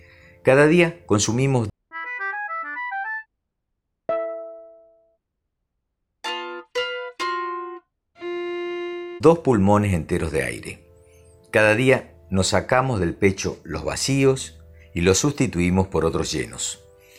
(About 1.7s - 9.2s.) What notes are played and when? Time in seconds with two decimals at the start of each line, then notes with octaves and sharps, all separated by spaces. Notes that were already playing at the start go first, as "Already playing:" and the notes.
1.93 E4
2.05 B4
2.20 G4
2.33 G#5
2.49 E5
2.64 D4
2.76 B5
2.92 G5
3.05 A5
4.09 E5
6.24 B3 C4 F4 A5
6.75 B4 F5
7.20 F4 F#4 C6
8.18 F4